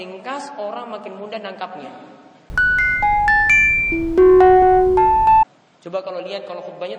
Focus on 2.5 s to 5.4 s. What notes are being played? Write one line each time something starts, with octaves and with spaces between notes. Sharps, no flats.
F#6
C7
G#5
A6
D7
E4
F#4
F#5
F#4
A5
A5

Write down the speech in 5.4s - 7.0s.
Coba kalau lihat kalau khutbahnya